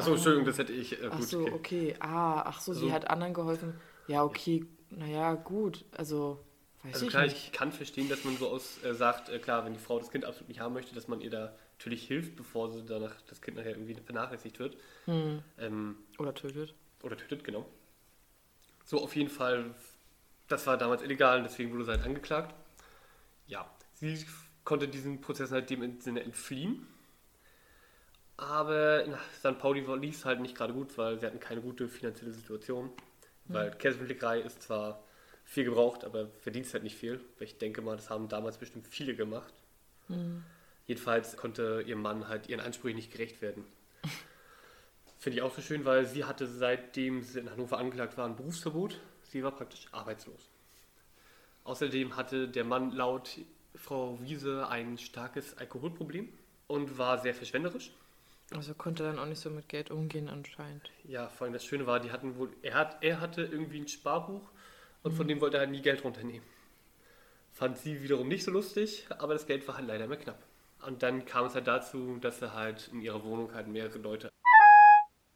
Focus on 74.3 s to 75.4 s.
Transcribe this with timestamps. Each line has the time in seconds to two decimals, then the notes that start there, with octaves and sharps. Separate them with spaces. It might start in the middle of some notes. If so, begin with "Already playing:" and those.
74.46 B5
74.53 A5
74.60 G#5